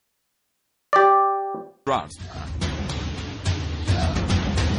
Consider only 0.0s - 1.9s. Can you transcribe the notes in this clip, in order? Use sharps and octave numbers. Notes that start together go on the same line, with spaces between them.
G4 D5